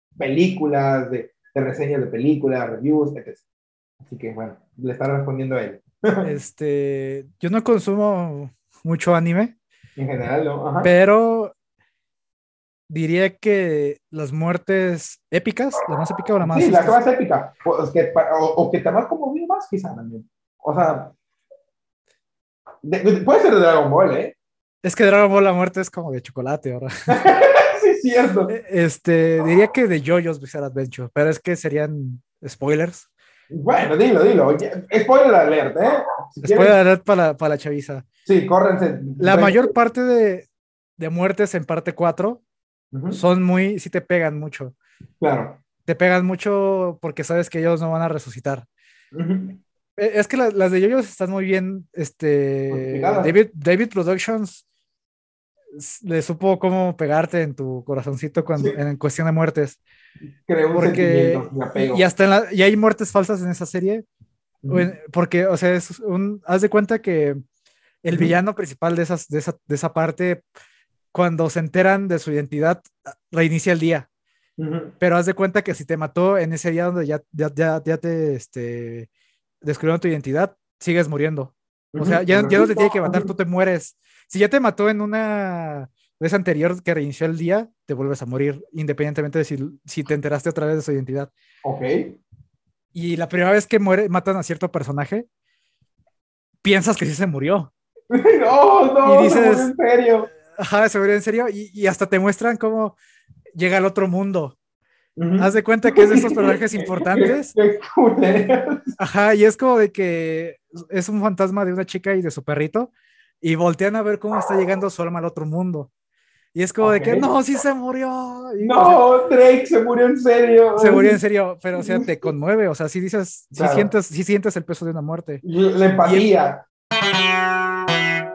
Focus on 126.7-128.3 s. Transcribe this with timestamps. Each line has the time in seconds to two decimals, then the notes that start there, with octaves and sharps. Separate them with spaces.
126.91 A3
127.01 G3
127.13 F#3
127.88 E3